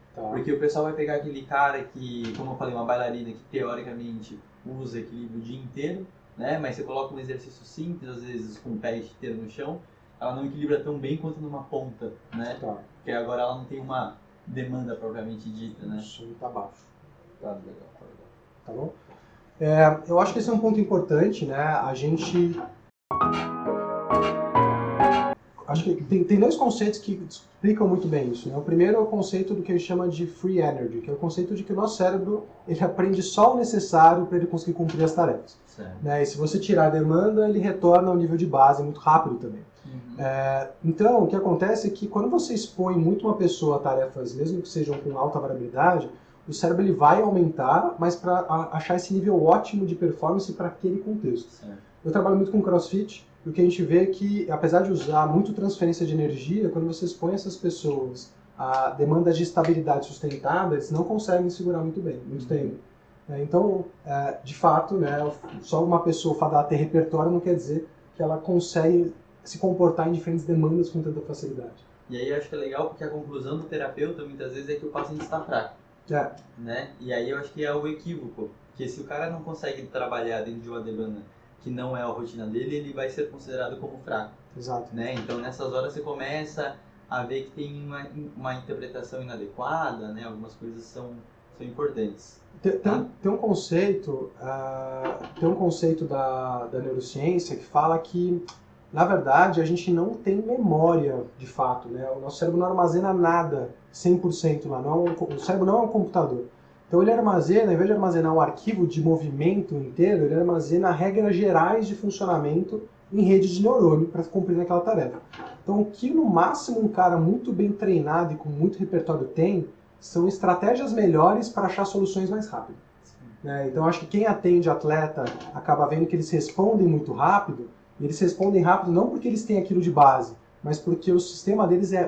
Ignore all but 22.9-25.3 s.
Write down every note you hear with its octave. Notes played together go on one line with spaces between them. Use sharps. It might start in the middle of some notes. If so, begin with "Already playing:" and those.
C#6
E3 G#3 B3 D#6
G#3 D#4 A#4 C#5
E3 A#3 D#4 G#4 C#6
A#2 A#3 C#4 B5
G3 B3 G4 C#5 G#5